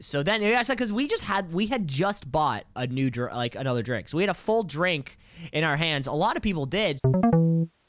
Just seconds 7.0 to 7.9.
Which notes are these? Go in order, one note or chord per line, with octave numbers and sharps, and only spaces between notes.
C3
F#3
A#3
E3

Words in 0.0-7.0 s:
So then, yeah, because we just had we had just bought a new dr- like another drink, so we had a full drink in our hands. A lot of people did.